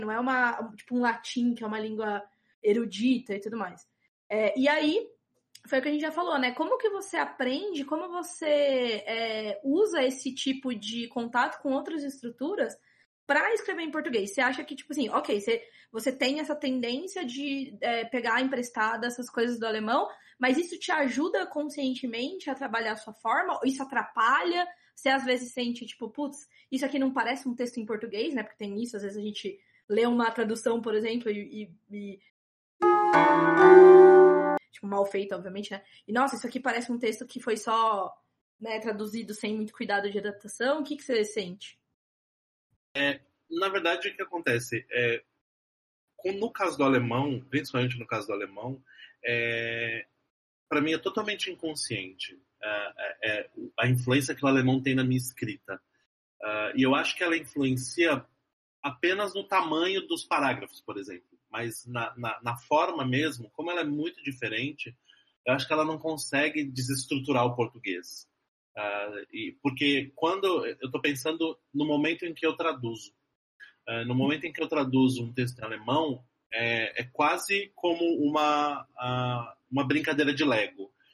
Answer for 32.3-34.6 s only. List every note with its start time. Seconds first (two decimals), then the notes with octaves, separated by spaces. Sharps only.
32.82 F4 G#4
33.13 E3 D4 C#6
33.57 F3 F#4 G5 D6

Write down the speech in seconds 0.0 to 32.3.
Não é uma, tipo um latim, que é uma língua erudita e tudo mais. É, e aí, foi o que a gente já falou, né? Como que você aprende, como você é, usa esse tipo de contato com outras estruturas para escrever em português? Você acha que, tipo assim, ok, você, você tem essa tendência de é, pegar emprestada essas coisas do alemão, mas isso te ajuda conscientemente a trabalhar a sua forma? Isso atrapalha? Você às vezes sente, tipo, putz, isso aqui não parece um texto em português, né? Porque tem isso, às vezes a gente lê uma tradução, por exemplo, e, e, e,